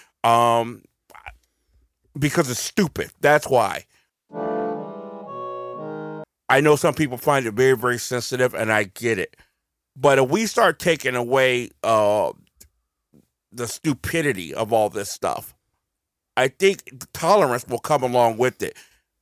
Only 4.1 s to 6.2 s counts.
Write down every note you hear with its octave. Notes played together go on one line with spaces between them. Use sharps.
D3 E3 F3 G3 A3 D4
E3 G3 G#3
B2 C#5
D#3 G#3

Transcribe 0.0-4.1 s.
Um, because it's stupid. That's why.